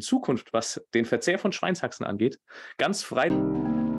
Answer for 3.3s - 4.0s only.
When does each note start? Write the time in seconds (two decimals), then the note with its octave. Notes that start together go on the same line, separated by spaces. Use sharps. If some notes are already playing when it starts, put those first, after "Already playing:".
Already playing: C2 C3 D#3 G3 A#3 C4
3.55 B3
3.65 A#3
3.78 A#3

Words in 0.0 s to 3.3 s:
Zukunft, was den Verzehr von Schweinshaxen angeht, ganz frei